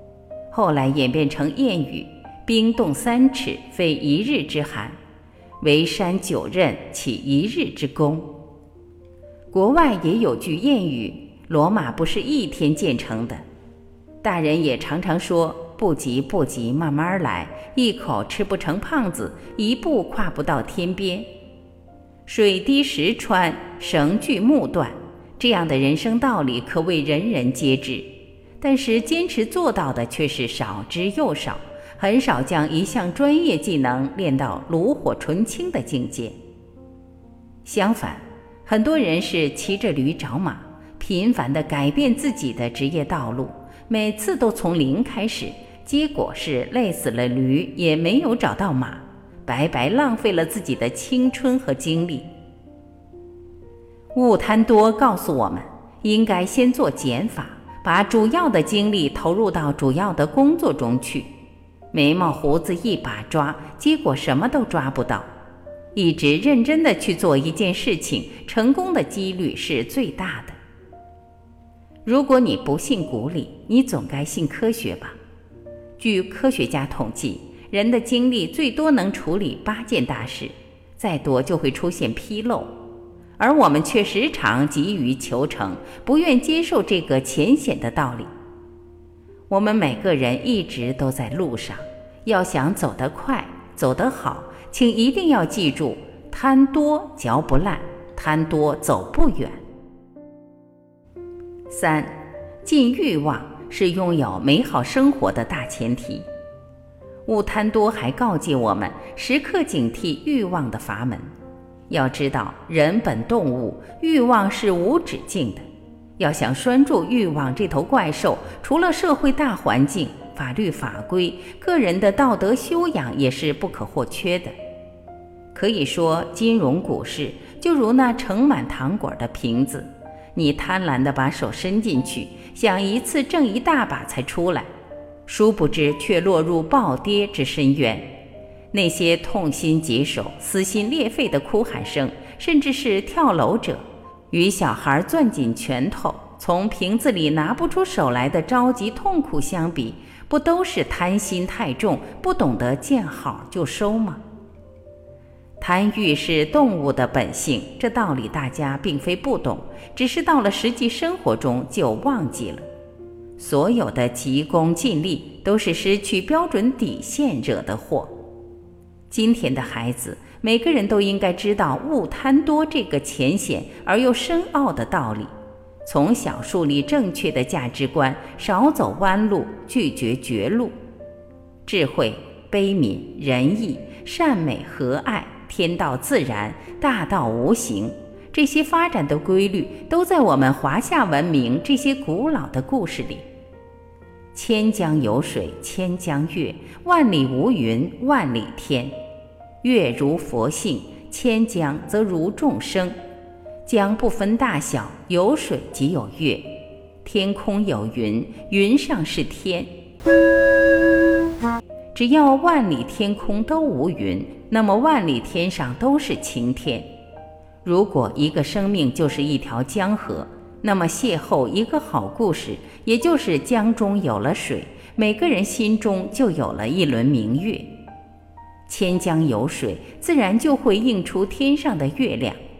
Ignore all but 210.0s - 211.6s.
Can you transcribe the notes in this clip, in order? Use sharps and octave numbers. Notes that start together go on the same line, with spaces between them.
E4 C#5
A#3